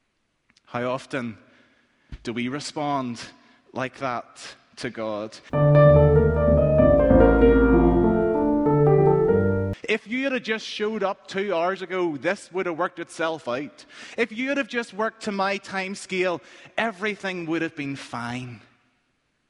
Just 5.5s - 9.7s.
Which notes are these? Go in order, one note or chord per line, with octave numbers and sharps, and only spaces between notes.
D3 D5
D5
D#2
A4
A3 A#4
D5
D2
D#5
A1 D5
C5
A1
A#4
C3 A#4
F3
A3
D4
D3 A4
G4
F3
A4
G2 A#4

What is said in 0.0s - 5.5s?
How often do we respond like that to God.